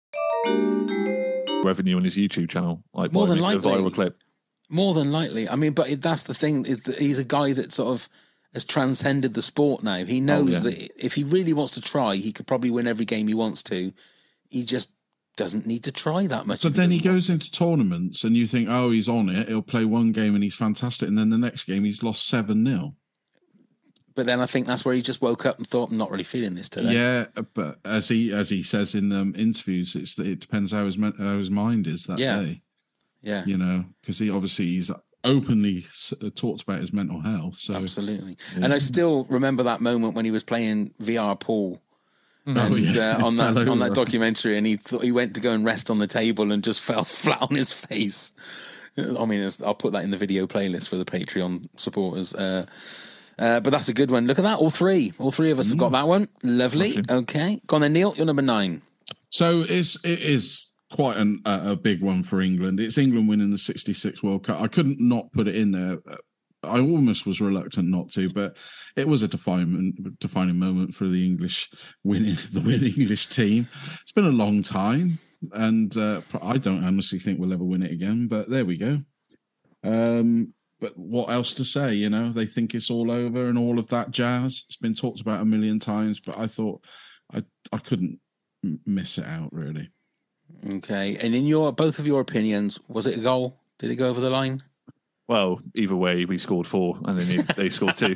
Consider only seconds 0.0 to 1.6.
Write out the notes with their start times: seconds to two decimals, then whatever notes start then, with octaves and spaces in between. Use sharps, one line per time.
0.13 D5 E5 D6
0.30 A#4 A#5
0.44 G#3 A#3 D4 F#4 G4
0.88 G3 G#3 E4 G4
1.06 C5
1.47 D4 E4 G4 C#5 A#5